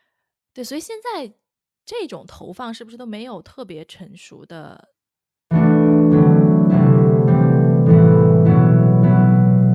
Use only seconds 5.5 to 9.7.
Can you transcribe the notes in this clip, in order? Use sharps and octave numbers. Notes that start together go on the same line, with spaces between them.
E3 A3 D4 F#4
D3 F#3 C4 E4
C3 F#3 A3 E4
E3 G3 C4
A2 E3 B3 E4
B2 F#3 B3 E4
F#3 B3 E4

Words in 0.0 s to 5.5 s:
对，所以现在这种投放是不是都没有特别成熟的